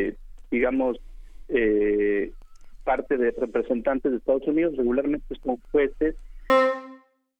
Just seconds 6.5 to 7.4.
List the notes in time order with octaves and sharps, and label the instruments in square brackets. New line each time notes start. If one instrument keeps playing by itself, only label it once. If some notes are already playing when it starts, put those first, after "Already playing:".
Already playing: [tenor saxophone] C4